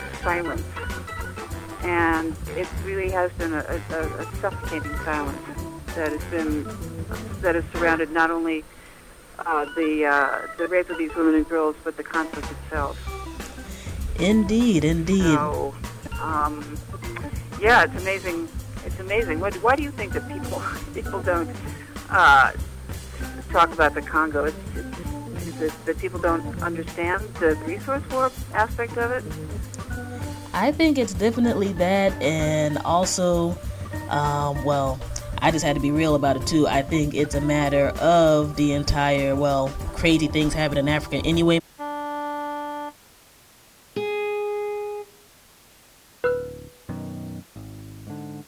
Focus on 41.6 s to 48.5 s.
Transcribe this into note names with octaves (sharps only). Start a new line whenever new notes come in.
D4
G#4
D1 B4 E6 F6
F#2 B2 D#3
G#1
G#2 D3